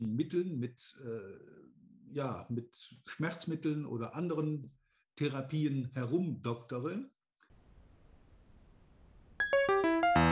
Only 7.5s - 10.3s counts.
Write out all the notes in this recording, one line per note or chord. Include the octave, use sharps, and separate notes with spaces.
G#6
C#5
G4
E4
F5
E2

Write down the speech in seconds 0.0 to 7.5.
Mitteln, mit äh, ja, mit Schmerzmitteln oder anderen Therapien herumdoktere,